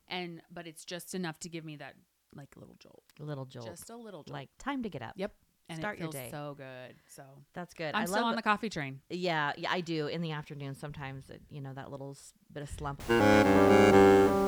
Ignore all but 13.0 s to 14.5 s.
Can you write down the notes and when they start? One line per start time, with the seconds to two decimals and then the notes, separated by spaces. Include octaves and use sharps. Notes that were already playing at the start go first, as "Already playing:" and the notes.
13.09 A#2
13.20 G#2 C#4
13.44 G2
13.56 G3
13.69 G#2
13.92 G2 G3
14.27 G3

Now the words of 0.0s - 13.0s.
and but it's just enough to give me that like little jolt a little jolt. just a little jolt like time to get up. yep and start it your feels day. so good so That's good. i'm I still love on the coffee train Yeah, yeah, I do. In the afternoon, sometimes uh, you know that little s- bit of slump.